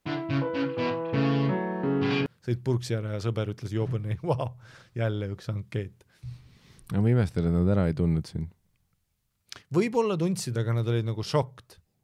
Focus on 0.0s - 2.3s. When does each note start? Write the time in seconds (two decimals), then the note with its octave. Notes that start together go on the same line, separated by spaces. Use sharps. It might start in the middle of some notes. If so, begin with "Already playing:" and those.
0.06 D3 E4
0.30 C#3
0.42 B4
0.54 C#3
0.77 B2 E3
1.13 C#3 A3
1.49 F#3
1.83 C#3
2.01 A2
2.10 B2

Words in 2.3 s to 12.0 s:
sõid purksi ära ja sõber ütles jobune, vau, jälle üks ankeet. aga ma imestan, et nad ära ei tundnud sind. võib-olla tundsid, aga nad olid nagu šokt.